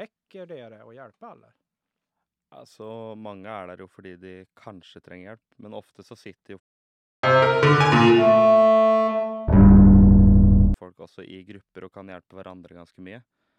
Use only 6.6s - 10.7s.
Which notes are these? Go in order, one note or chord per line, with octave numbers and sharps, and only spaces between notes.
C3
A#4
D3
G#5
A#2
A3
D1 G2